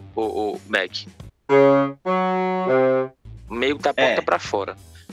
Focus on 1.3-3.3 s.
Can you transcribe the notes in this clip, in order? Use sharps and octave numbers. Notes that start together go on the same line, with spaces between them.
C#3
F#3
C3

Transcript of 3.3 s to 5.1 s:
Meio da porta é. para fora